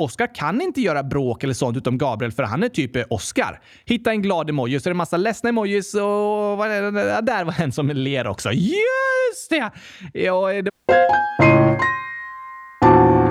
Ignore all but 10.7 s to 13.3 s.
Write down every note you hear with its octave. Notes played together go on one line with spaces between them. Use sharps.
C5 F5 G#6
G#5 G6
C#2 A2 D#5 C6 C7 D#7
C6 A#6
A#1 E2 F#4 A5 D6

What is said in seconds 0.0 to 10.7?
Oscar kan inte göra bråk eller sånt utom Gabriel, för han är typ eh, Oscar. Hitta en glad emoji så är det massa ledsna emojis och... Där var en som ler också. Just det! Ja, det